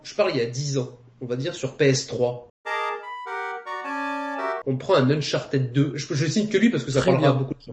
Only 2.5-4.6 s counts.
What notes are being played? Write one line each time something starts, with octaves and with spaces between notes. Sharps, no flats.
G#4 A#4 D#5 A5 A#5 D6
B5
G4 A#4 F#5
F#4 D5 A#5 C#6
C#4 D5 G#5 A5
F#4 G4 A#4 E5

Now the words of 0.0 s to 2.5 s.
Je parle il y a 10 ans on va dire sur PS3.